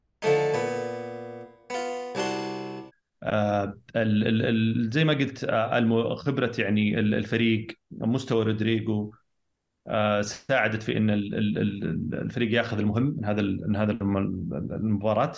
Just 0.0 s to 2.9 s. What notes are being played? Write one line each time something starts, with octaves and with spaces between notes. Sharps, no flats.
D3 F3 A3 D#4
A#2 B3
B3 F4
C2 C3 D4 F#4 C6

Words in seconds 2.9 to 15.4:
آه، زي ما قلت خبرة يعني الفريق مستوى رودريجو ساعدت في إن الفريق ياخذ المهم من هذا من هذا المباراة.